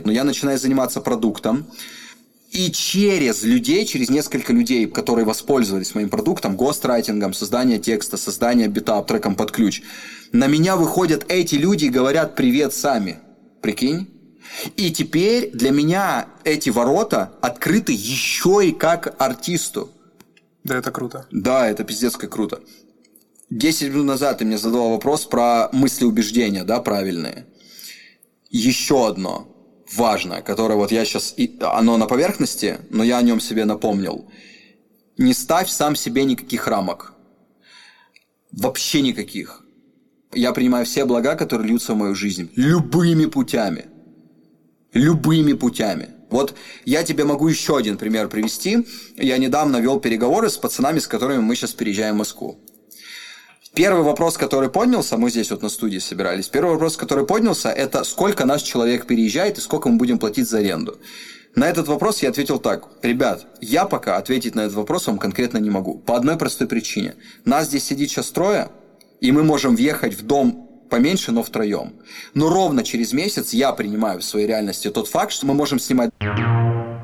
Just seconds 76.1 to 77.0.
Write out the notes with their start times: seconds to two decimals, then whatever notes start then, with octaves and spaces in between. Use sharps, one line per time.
76.21 G#2
76.37 A#2